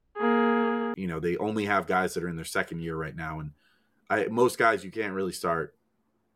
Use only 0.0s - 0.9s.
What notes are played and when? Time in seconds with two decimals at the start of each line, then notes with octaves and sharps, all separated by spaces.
0.17 A#3 G#4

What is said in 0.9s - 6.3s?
you know they only have guys that are in their second year right now, and I, most guys you can't really start